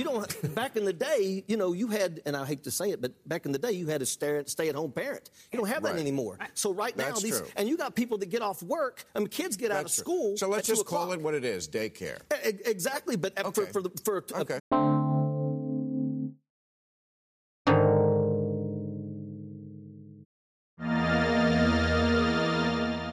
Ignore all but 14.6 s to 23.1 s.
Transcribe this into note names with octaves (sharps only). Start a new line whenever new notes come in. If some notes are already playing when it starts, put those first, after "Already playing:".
D3 A3 C4
G#2 D3 D#3
E2 A#3 D#5 F6 A6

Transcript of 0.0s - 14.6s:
don't. Back in the day, you know, you had, and I hate to say it, but back in the day, you had a stay- stay-at-home parent. You don't have that Right. anymore. So right now, That's these, true. and you got people that get off work. I mean, kids get out of That's true. school. So let's at 2 just call o'clock. it what it is: daycare. E- Exactly, but uh, for for, the, for a Okay.